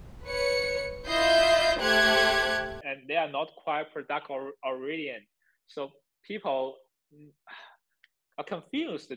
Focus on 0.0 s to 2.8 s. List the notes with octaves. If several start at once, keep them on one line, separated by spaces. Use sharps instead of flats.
B4 C#5 C#7
E4 F4 D#5 E5 G6 C7
A3 G4 C5 F#6 G#6 C#7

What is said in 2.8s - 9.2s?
and they are not quite product or oriented. So people are confused